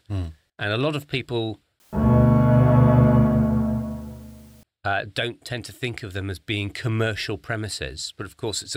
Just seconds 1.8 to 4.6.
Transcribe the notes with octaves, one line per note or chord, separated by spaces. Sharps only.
D2 B2